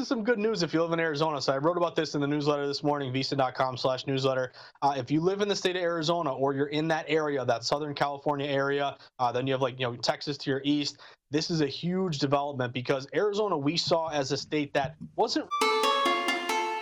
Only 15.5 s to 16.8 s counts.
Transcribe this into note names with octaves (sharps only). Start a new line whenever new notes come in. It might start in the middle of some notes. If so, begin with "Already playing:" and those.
Already playing: D6
A4
C#5
F4
F4
A4